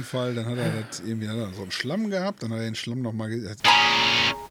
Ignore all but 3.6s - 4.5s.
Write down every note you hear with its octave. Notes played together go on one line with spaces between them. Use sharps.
A#2 C#4 G#4 A#5 B5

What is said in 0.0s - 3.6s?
Fall, dann hat er das irgendwie hat er so einen Schlamm gehabt, dann hat er den Schlamm nochmal, das